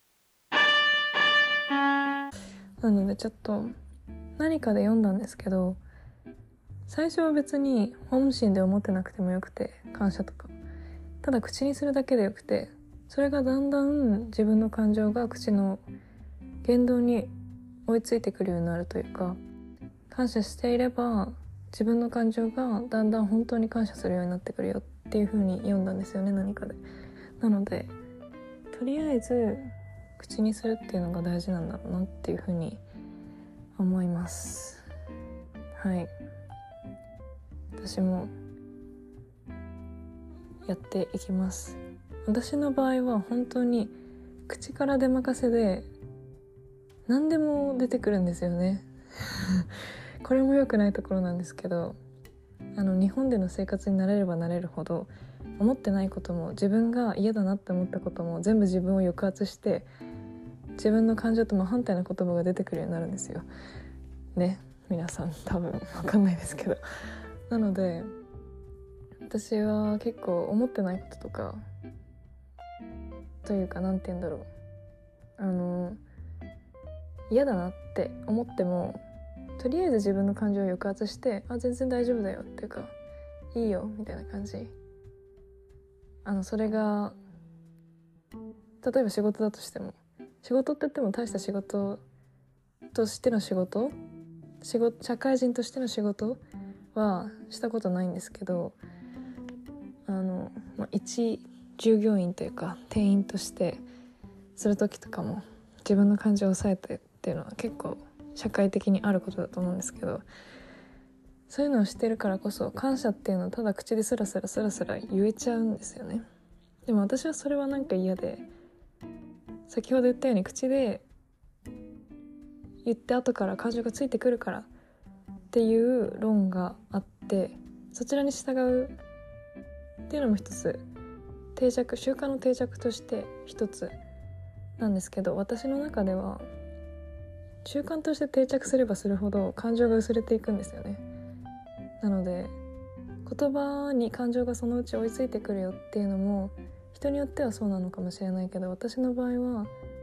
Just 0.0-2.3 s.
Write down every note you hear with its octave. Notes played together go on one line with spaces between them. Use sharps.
D5
D5
C#4